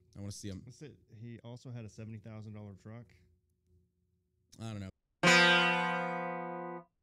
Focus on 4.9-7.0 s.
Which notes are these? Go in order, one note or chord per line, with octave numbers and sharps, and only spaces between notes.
F3 B3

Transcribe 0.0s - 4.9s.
I want to see him. That's it. He also had a seventy thousand dollar truck. I don't know.